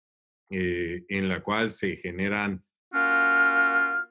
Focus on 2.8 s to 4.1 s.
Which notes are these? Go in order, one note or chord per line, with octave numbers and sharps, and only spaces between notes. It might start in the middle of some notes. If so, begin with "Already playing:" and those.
A#3 C#4 F4 F#4 F6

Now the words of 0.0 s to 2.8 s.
eh, en la cual se generan